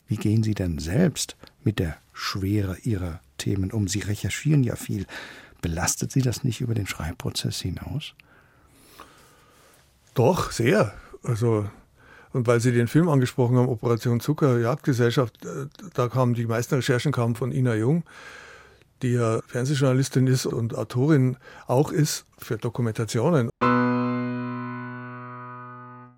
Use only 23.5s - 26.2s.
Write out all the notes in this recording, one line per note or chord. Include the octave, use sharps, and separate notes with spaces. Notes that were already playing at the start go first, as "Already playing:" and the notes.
B2 B4 C6 E6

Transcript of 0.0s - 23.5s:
Wie gehen Sie denn selbst mit der Schwere Ihrer Themen um? Sie recherchieren ja viel. Belastet Sie das nicht über den Schreibprozess hinaus? Doch, sehr. Also und weil Sie den Film angesprochen haben, Operation Zucker, Jagdgesellschaft, äh, da kamen die meisten Recherchen kamen von Ina Jung, die ja Fernsehjournalistin ist und Autorin auch ist für Dokumentationen.